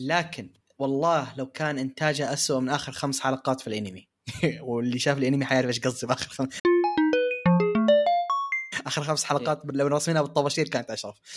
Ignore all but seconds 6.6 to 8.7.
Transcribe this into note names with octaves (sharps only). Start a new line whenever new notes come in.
F4
G#5
D#4
B4
D#7
F3
G#4
A3
D5
F5
C#6
C7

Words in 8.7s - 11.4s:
آخر خمس حلقات لو راسمينها بالطباشير كانت أشرف.